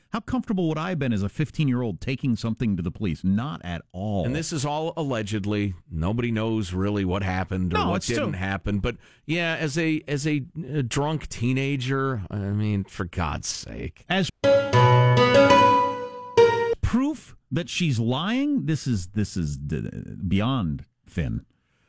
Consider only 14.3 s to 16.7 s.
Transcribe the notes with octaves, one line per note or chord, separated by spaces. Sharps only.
C#4
B2
B3
C#4
B4
A#4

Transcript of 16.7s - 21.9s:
proof that she's lying, this is this is beyond Finn.